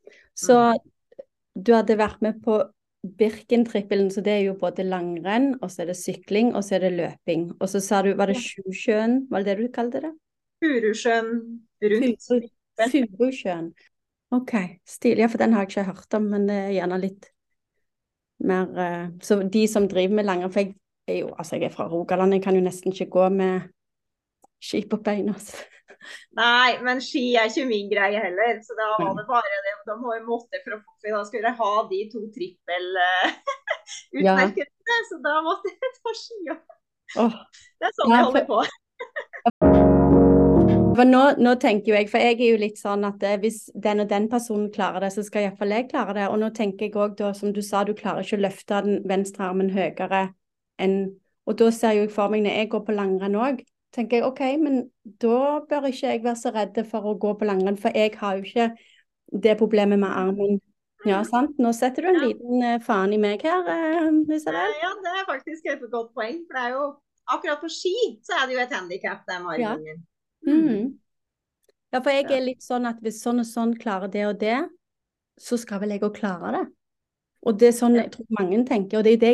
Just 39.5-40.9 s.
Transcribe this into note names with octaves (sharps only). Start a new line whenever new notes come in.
C#2 C#3 F#3 A#3 D#5
C#2 C#3 F#3 A#3
A2 F#3 A#3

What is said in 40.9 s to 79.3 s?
for nå, nå tenker jo jeg, for jeg er jo litt sånn at eh, hvis den og den personen klarer det, så skal iallfall jeg klare det. Og nå tenker jeg òg da, som du sa, du klarer ikke å løfte den venstre armen høyere enn Og da ser jeg jo for meg når jeg går på langrenn òg, tenker jeg OK, men da bør ikke jeg være så redd for å gå på langrenn, for jeg har jo ikke det problemet med armen. Ja, sant? Nå setter du en Ja. liten eh, faen i meg her, eh, Isabel. Ja, det er faktisk et godt poeng. For det er jo akkurat på ski så er det jo et handikap, det med Ja. armen min. Mm. Ja, for jeg er litt sånn at hvis sånn og sånn klarer det og det, så skal vel jeg òg klare det. Og det er sånn jeg tror mange tenker, og det er det